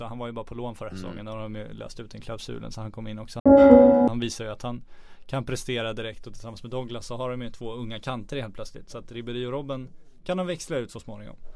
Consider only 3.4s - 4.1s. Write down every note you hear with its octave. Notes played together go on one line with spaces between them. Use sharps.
C#4
B3